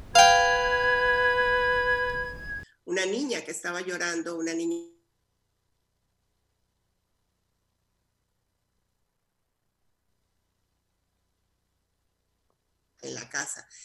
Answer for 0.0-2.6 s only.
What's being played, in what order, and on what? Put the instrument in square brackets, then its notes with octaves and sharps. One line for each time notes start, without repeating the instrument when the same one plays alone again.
[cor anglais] B4 [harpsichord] F5 G5 [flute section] G#6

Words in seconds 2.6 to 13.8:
una niña que estaba llorando, una niña en la casa.